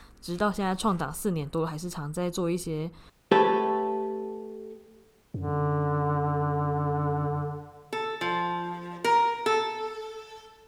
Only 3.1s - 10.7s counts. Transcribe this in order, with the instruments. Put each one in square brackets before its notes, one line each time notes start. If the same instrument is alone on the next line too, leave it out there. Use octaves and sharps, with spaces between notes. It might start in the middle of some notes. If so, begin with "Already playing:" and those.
[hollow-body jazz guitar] A3 G4 A4 B4 C#5
[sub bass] F#2 [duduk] D3
[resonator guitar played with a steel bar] A4
F3
A#4
A4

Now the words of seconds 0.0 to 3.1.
直到现在创党四年多，还是常在做一些。